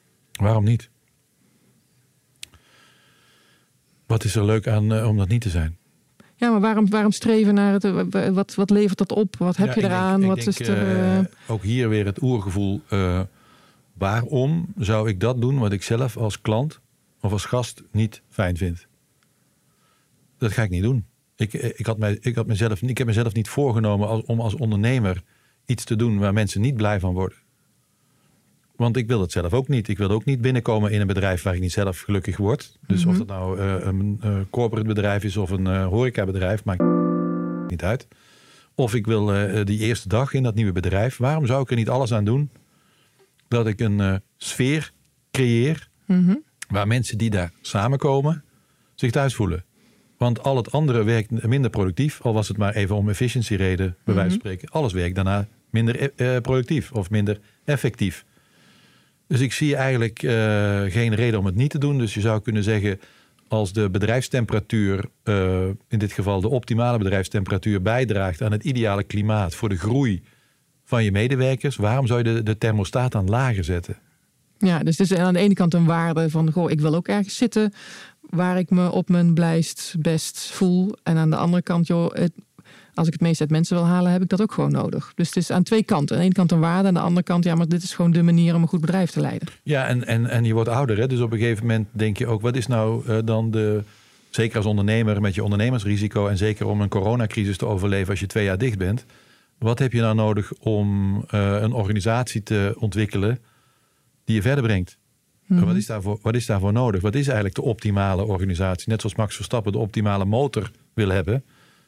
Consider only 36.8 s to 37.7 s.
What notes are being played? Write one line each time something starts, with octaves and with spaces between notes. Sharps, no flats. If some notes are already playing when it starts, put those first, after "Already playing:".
Already playing: F3 B3 D4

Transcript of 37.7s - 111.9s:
niet uit. Of ik wil die eerste dag in dat nieuwe bedrijf. Waarom zou ik er niet alles aan doen dat ik een sfeer creëer mhm. waar mensen die daar samenkomen zich thuis voelen. Want al het andere werkt minder productief, al was het maar even om efficiëntiereden, bij wijze van spreken. Alles werkt daarna minder productief of minder effectief. Dus ik zie eigenlijk eh, geen reden om het niet te doen. Dus je zou kunnen zeggen, als de bedrijfstemperatuur, eh, in dit geval de optimale bedrijfstemperatuur, bijdraagt aan het ideale klimaat voor de groei van je medewerkers, waarom zou je de, de thermostaat dan lager zetten? Ja, dus het is aan de ene kant een waarde van, goh, ik wil ook ergens zitten waar ik me op mijn blijst best voel. En aan de andere kant, joh, het, als ik het meest uit mensen wil halen, heb ik dat ook gewoon nodig. Dus het is aan twee kanten. Aan de ene kant een waarde, aan de andere kant, ja, maar dit is gewoon de manier om een goed bedrijf te leiden. Ja, en, en, en je wordt ouder, hè? dus op een gegeven moment denk je ook, wat is nou uh, dan de, zeker als ondernemer met je ondernemersrisico en zeker om een coronacrisis te overleven als je twee jaar dicht bent. Wat heb je nou nodig om uh, een organisatie te ontwikkelen die je verder brengt? Mhm. Wat, is daarvoor, wat is daarvoor nodig? Wat is eigenlijk de optimale organisatie? Net zoals Max Verstappen de optimale motor wil hebben.